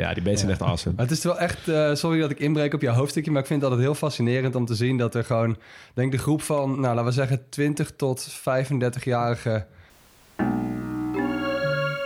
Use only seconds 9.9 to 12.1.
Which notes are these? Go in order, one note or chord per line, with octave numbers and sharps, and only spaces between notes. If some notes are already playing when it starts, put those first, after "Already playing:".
B1 G#3 A#3 B3
D#4
B3 D4 G4 C#5 F6
D3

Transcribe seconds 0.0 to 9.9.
Ja, die beesten zijn echt awesome. Maar het is wel echt, eh, sorry dat ik inbreek op jouw hoofdstukje, maar ik vind het altijd heel fascinerend om te zien dat er gewoon, denk de groep van, nou laten we zeggen 20 tot 35-jarige